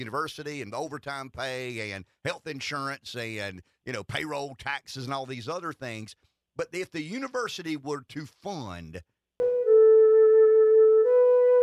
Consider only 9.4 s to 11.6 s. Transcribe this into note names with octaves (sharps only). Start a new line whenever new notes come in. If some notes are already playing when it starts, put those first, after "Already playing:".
Already playing: B4
A4
B4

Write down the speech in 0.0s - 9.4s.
university and overtime pay and health insurance and you know payroll taxes and all these other things. But if the university were to fund